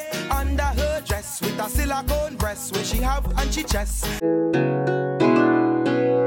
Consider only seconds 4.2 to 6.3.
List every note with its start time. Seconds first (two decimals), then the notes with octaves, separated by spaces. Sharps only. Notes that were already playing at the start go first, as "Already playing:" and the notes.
Already playing: E3 A3 G#4
4.53 C#3 F#3 B3
4.87 F#4
5.20 B2 G#3 B3 E4
5.36 D4
5.86 B2 F#3 B3 C#4